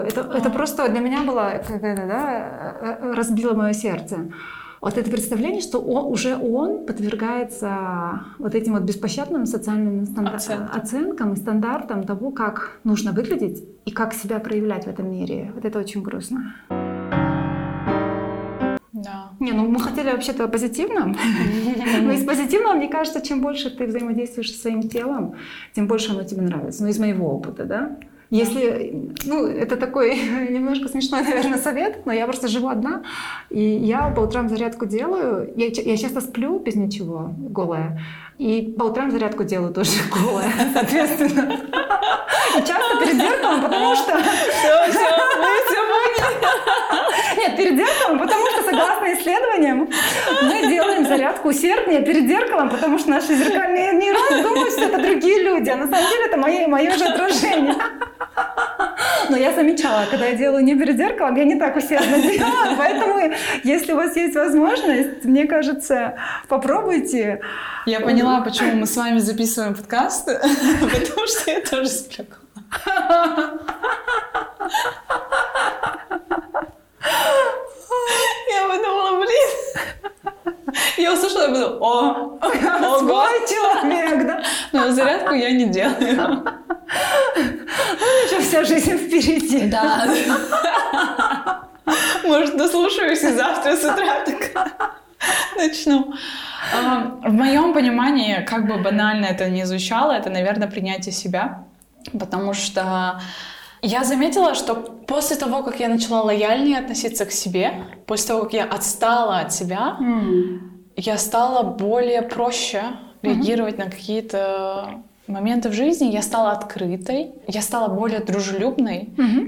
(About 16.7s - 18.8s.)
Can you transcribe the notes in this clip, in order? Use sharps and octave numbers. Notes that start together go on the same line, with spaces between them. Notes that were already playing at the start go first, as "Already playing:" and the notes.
Already playing: F#2 F#3 B3 E4
F#1 F#2 D#3
A2 G3 D#4
G3 C4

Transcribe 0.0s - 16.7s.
Это, это просто для меня было, как это, да, э, э, разбило мое сердце. Вот это представление, что он, уже он подвергается вот этим вот беспощадным социальным стандар... оценкам. оценкам и стандартам того, как нужно выглядеть и как себя проявлять в этом мире. Вот это очень грустно.